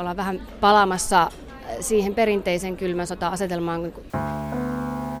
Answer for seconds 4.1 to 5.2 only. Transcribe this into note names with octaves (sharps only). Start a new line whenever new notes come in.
D2
B3